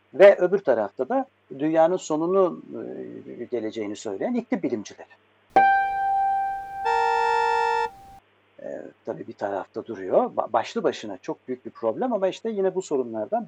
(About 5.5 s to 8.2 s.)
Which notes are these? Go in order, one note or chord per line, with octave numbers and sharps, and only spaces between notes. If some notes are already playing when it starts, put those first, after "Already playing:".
G5
A#4 A5